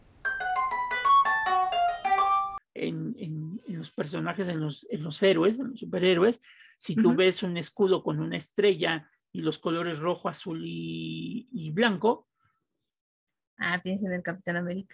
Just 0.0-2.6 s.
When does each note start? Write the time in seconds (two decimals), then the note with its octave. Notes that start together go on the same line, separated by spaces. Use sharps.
0.25 G6
0.40 F#5
0.56 C6
0.71 B5
0.91 B4
1.05 C#6
1.25 A5
1.46 F#4
1.72 F5
1.88 D#5
2.05 G4
2.18 D6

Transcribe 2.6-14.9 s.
en, en, los personajes, en los, en los, héroes, en los superhéroes, si tú ves un escudo con una estrella y los colores rojo, azul y, blanco. Ah, piensa en el Capitán América.